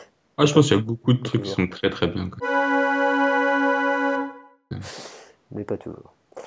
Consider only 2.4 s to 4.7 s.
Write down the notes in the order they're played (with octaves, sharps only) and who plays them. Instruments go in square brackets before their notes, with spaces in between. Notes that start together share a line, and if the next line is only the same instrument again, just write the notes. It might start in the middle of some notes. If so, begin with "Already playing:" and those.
[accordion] C#4 B4 B5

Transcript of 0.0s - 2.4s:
Ah, je pense qu'il y a beaucoup de trucs qui sont très très bien quand